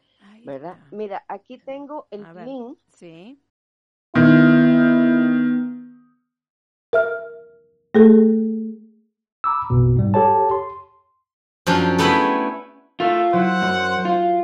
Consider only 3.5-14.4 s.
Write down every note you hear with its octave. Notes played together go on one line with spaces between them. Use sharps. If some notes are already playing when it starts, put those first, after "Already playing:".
D#3 B3 E4
A#4 E5 F6
A3 G#4 A4
A#5 B5 D6 E6
A#1 F2 B2
G#2 G3
G4 A4 C#5 A5
C6
F#2 F3 C#4 D4 C6
A3 B3 E4 G5 G#5 B5
A3 F4 A#4
F#3 E4 C5 F#5 E6
F#2
F4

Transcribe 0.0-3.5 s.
¿verdad? Mira, aquí tengo el A ver. link, Sí.